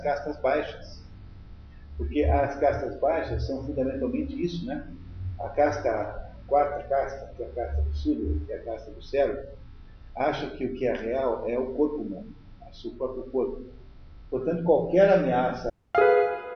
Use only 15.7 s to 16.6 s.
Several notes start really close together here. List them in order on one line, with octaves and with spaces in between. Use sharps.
F5 G#4 B4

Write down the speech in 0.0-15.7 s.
castas baixas. Porque as castas baixas são fundamentalmente isso, né? A casta, quarta casta, que é a casta do sul, que é a casta do céu, acha que o que é real é o corpo humano, o seu próprio corpo. Portanto, qualquer ameaça